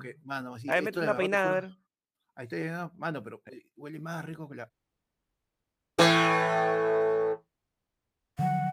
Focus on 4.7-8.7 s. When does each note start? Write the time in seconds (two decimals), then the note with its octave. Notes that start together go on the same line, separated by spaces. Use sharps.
5.98 A2 E3 A3
8.39 D3 F3 F#3 F#5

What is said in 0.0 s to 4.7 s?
que- mano, así, A ver, mete una peinada, a ver. Ahí está mano, pero eh, huele más rico que la.